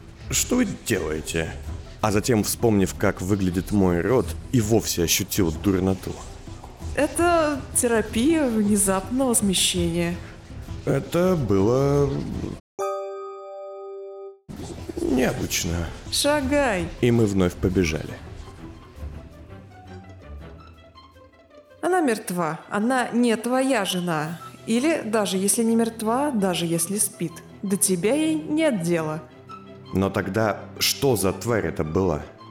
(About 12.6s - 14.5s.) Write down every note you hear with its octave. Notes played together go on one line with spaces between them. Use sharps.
G4 D5 G5 D#6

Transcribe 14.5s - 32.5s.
необычно. Шагай. И мы вновь побежали. Она мертва. Она не твоя жена. Или даже если не мертва, даже если спит. До тебя ей нет дела. Но тогда что за тварь это была?